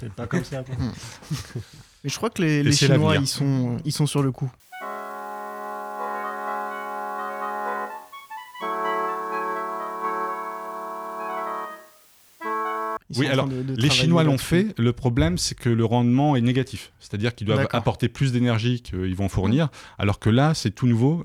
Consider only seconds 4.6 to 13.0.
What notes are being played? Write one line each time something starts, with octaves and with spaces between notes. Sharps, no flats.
F#5
G#3 C#4 F#4 E5
B4
C#5
D#5
E5
F#5
D#5
C#5
D#5
B4
A5
C#6
A5
B5
B5
F#3 A3 E4 C#6
B5
A5
G#5
E5
D#5
C#5
C#5
G#5
F#5
E5
D#5
A3 E4 E5
F#5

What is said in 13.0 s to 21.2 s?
Ils Oui, sont en alors train de- de les Chinois l'ont fait. Le problème, c'est que le rendement est négatif. C'est-à-dire qu'ils doivent apporter plus d'énergie qu'ils vont fournir. Alors que là, c'est tout nouveau.